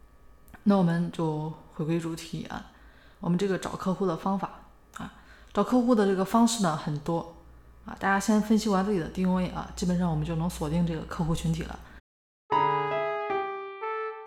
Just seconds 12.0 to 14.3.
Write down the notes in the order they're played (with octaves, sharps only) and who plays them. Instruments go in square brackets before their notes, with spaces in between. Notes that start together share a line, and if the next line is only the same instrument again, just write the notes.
[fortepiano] D3 A#5 B5 [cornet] G#4
[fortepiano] E5
G4
[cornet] A4